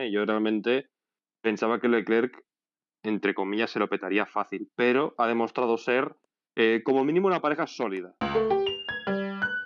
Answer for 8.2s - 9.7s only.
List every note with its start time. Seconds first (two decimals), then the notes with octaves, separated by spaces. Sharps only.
8.21 C#2
8.35 A3
8.50 G4
8.66 F7
8.89 G#6
9.07 G3
9.42 F#6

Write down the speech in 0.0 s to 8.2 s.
¿eh? Yo realmente pensaba que Leclerc, entre comillas, se lo petaría fácil, pero ha demostrado ser eh, como mínimo una pareja sólida.